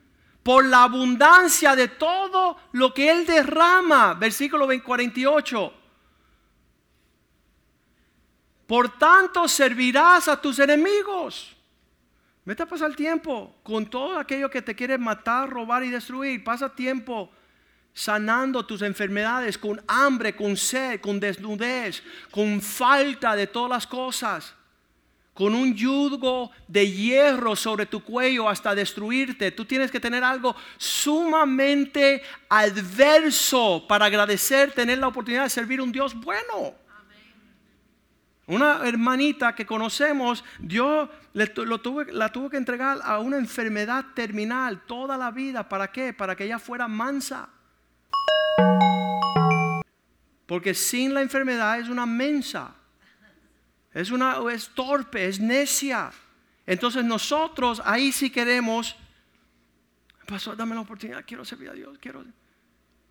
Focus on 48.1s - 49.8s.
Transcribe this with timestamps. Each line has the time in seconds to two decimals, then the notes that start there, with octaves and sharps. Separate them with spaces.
48.13 C#6
48.28 D#5
48.58 F#3
48.81 G#5
49.22 C#6
49.36 E3
49.51 D7